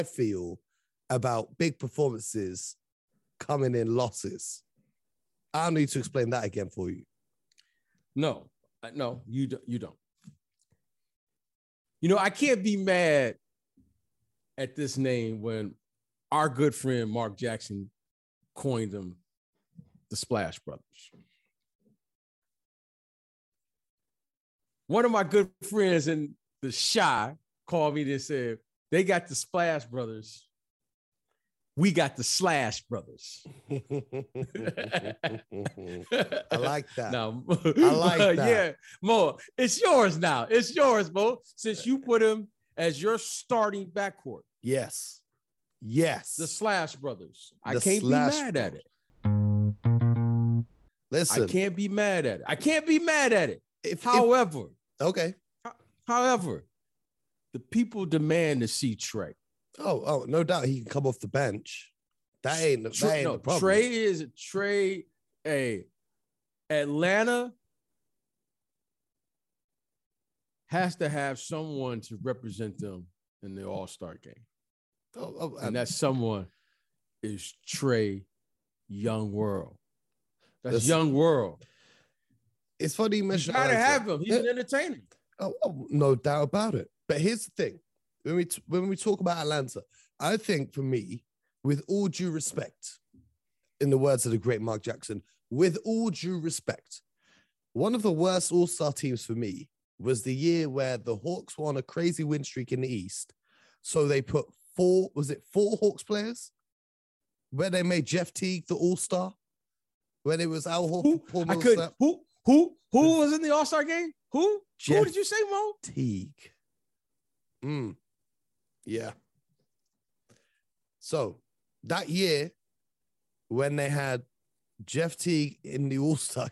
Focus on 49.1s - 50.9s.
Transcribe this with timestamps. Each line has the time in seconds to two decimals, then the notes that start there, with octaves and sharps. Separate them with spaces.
49.25 G#2
49.85 A#2
50.01 A#2
50.16 A#2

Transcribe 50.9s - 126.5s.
Listen, I can't be mad at it. I can't be mad at it. if, if- However, okay. however, the people demand to see Trey. Oh, oh, no doubt he can come off the bench. That ain't, that Trey, ain't no, the problem. Trey is a Trey. A Atlanta has to have someone to represent them in the All Star game. Oh, oh, and that someone is Trae Young World. That's Listen, Young World. it's funny you mentioned. You gotta have him. He's an entertainer. Oh, oh, no doubt about it. But here's the thing: when we t- when we talk about Atlanta, I think for me, with all due respect, in the words of the great Mark Jackson, with all due respect, one of the worst All Star teams for me was the year where the Hawks were on a crazy win streak in the East. So they put four, was it four Hawks players? Where they made Jeff Teague the All Star, when it was Al Who? Horford, Paul I could. Who? Who? Who was in the All Star game? Who? Jeff- Who did you say, Mo? Teague. Mm. Yeah. So that year, when they had Jeff Teague in the All Star